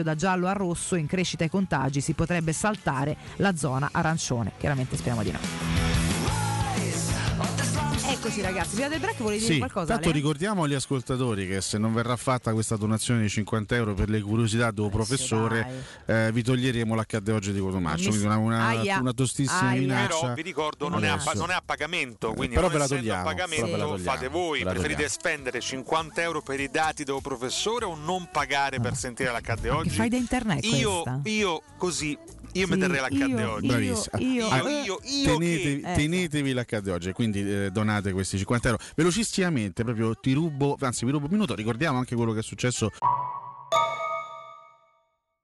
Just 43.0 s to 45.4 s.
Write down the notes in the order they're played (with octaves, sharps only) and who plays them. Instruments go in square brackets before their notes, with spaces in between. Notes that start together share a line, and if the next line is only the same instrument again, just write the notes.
[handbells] A#5 B5 C#6
[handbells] E5 A#5 [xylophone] D6 D#6 C#7